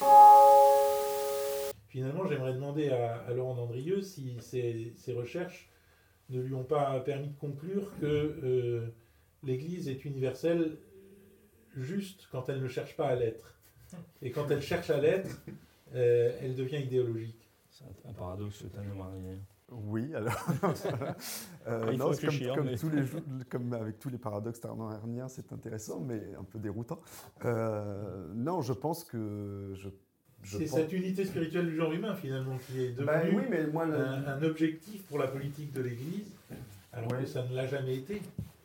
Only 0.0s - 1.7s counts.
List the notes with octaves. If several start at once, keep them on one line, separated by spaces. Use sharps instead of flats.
G#4 C#5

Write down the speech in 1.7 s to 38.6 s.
finalement, j'aimerais demander à, Laurent Dandrieux si ces, recherches ne lui ont pas permis de conclure que euh, l'Église est universelle juste quand elle ne cherche pas à l'être. Et quand elle cherche à l'être, elle devient idéologique. C'est un paradoxe, marié. Oui, alors. euh, non, comme, tous les, comme avec tous les paradoxes thermo-herniens, c'est intéressant, mais un peu déroutant. Euh, non, je pense que. Je, c'est cette unité spirituelle du genre humain, finalement, qui est devenue ben oui, mais moi, un, objectif pour la politique de l'Église, alors que ça ne l'a jamais été.